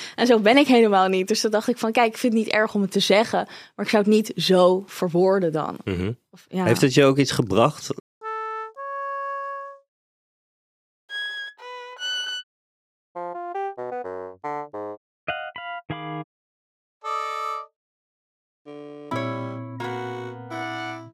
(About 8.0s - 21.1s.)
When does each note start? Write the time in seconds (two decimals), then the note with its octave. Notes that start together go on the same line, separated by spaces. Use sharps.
8.23 A4
8.78 C#5
11.10 G#6
11.60 B4
11.99 F#6
13.16 F3
13.34 F4
13.54 G4
13.78 B2
13.92 B3
14.04 F#2
14.44 D3
14.73 G#2
15.28 D#5 F5 F#5
15.56 F5 B5
15.90 D#3 G#4 F5 B5 D6
17.04 A4 D5 D#5
18.66 D3
19.11 A#2 G3 C4 E4 C#5 B5
19.80 A#3 B3 F#4
20.51 D4 E4 D5 F#5